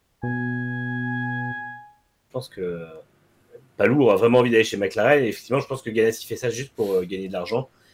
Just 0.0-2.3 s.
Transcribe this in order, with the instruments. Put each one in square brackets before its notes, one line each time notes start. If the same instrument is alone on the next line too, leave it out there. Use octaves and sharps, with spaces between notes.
[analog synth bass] B2 [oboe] G#5